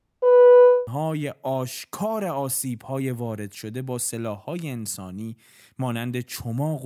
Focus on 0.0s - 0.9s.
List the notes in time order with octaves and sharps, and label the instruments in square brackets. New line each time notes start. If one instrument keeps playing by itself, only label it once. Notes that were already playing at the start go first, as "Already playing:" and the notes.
[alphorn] B4